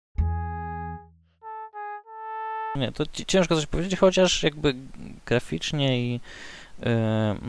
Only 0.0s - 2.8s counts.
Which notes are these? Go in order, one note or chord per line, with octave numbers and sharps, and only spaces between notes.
E2 G#4
A4
G#4
A4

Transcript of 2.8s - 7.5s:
nie, to ciężko coś powiedzieć, chociaż jakby graficznie i yy,